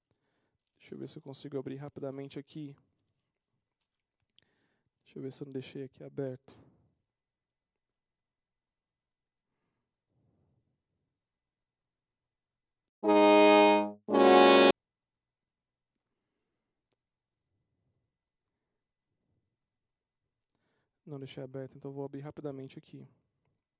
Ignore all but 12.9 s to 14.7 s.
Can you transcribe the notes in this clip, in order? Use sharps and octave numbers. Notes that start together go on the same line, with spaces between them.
G#2 G#3 D#4 G#4
A#2 G#3 C#4 F#4